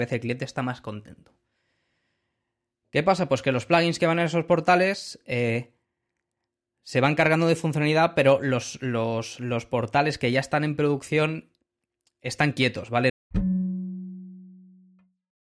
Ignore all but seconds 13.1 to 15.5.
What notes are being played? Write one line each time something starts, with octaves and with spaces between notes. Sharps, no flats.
F#3 F4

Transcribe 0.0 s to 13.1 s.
vez el cliente está más contento. ¿Qué pasa? Pues que los plugins que van en esos portales eh, se van cargando de funcionalidad, pero los, los, portales que ya están en producción están quietos, ¿vale?